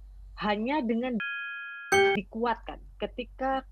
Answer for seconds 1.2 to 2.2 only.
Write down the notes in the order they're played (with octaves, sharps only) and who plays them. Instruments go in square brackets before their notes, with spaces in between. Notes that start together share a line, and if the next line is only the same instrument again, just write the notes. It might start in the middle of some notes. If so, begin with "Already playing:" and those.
Already playing: [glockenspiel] F6 G#6 D#7 G7
[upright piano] G4 [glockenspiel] G6 C#7 G7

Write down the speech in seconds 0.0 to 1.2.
Hanya dengan